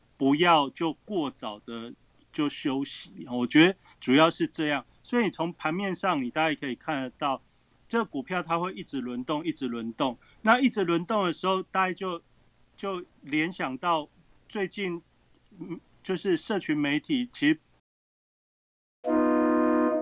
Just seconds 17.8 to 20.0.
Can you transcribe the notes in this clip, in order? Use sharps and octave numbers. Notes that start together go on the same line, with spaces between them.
B3 D#4 F4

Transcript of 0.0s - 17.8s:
不要就过早的。就休息，我觉得主要是这样。所以从盘面上，你大概可以看得到，这股票它会一直轮动，一直轮动。那一直轮动的时候，大家就就联想到最近，嗯，就是社群媒体其实